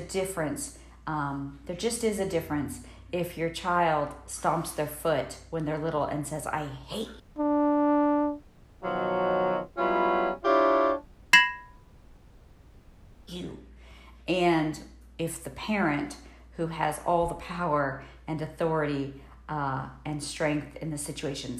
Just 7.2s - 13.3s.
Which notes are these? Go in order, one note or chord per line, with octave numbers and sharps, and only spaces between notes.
D4
B2 D#3 F3 F#3
F#3 G3 B3 C#4 E4 F4
D4 E4 F4 G4 C#5
B5 G#6 A#6 C7 E7 F#7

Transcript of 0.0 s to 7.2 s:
difference um, there just is a difference if your child stomps their foot when they're little and says, I hate